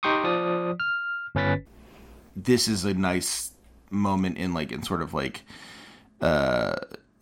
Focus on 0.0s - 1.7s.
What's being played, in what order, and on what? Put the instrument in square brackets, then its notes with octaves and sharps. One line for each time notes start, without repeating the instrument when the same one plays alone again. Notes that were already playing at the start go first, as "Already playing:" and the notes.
[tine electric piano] D#4 G4 G5 C6 C#6 D#6
F3 D5 D#6
F6
G1 C#4 B4 A6 B6